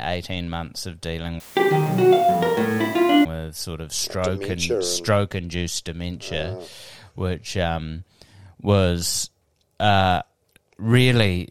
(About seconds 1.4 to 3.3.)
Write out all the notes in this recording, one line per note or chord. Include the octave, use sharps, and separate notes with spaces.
G4
D#3
B1
F#4
F5
F2
A#4
A2
E4
F4
D4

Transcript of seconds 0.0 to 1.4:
18 months of dealing